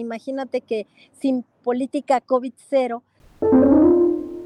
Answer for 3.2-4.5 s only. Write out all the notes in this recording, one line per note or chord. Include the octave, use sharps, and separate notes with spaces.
A4
C4
C#4
D#4
F4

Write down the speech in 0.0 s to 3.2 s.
Imagínate que sin política COVID cero